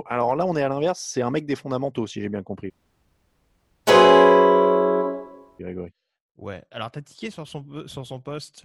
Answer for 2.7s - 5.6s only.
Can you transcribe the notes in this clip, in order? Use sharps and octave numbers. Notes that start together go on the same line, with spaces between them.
F#3 C#4 E4 G#4 B4 C5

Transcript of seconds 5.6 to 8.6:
Grégory. Ouais, alors t'as tiqué sur son, sur son poste.